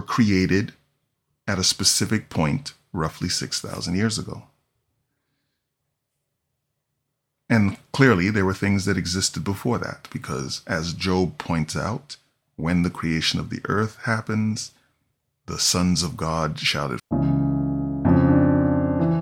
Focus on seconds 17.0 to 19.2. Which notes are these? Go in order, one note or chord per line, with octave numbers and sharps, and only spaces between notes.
C#2 C#3 E3
F2 C#3 F3
D4
E3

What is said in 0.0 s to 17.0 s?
created at a specific point roughly 6,000 years ago. And clearly, there were things that existed before that, because as Job points out, when the creation of the earth happens, the sons of God shouted